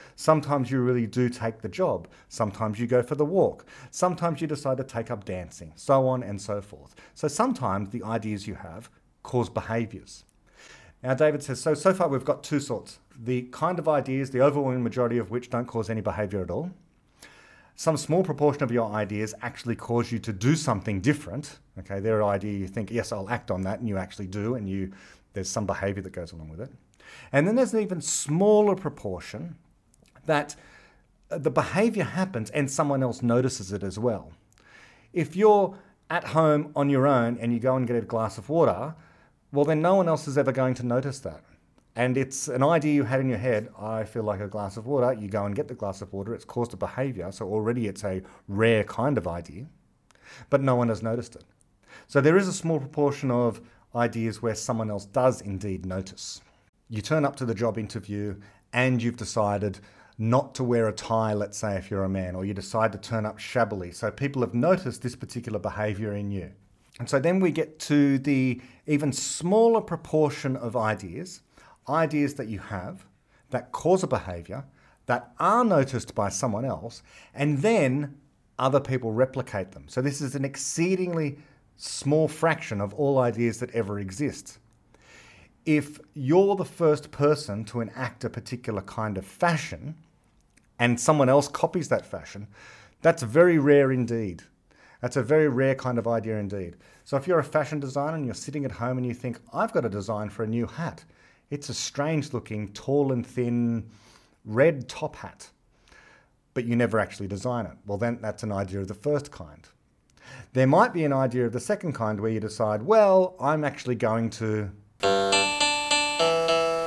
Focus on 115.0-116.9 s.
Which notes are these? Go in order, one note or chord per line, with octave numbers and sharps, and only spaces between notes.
G2
D4
D4
D4
E3
E3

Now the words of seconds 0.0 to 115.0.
Sometimes you really do take the job. Sometimes you go for the walk. Sometimes you decide to take up dancing, so on and so forth. So sometimes the ideas you have cause behaviors. Now, David says, so, so far we've got two sorts. The kind of ideas, the overwhelming majority of which don't cause any behavior at all. Some small proportion of your ideas actually cause you to do something different. Okay, their idea, you think, yes, I'll act on that, and you actually do, and you there's some behavior that goes along with it. And then there's an even smaller proportion that uh, the behavior happens and someone else notices it as well. If you're at home on your own and you go and get a glass of water, well, then no one else is ever going to notice that. And it's an idea you had in your head I feel like a glass of water. You go and get the glass of water, it's caused a behavior, so already it's a rare kind of idea, but no one has noticed it. So there is a small proportion of ideas where someone else does indeed notice. You turn up to the job interview and you've decided not to wear a tie, let's say, if you're a man, or you decide to turn up shabbily. So people have noticed this particular behavior in you. And so then we get to the even smaller proportion of ideas, ideas that you have that cause a behavior that are noticed by someone else, and then other people replicate them. So this is an exceedingly small fraction of all ideas that ever exist. If you're the first person to enact a particular kind of fashion and someone else copies that fashion, that's very rare indeed. That's a very rare kind of idea indeed. So if you're a fashion designer and you're sitting at home and you think, I've got a design for a new hat, it's a strange looking, tall and thin, red top hat, but you never actually design it. Well, then that's an idea of the first kind. There might be an idea of the second kind where you decide, well, I'm actually going to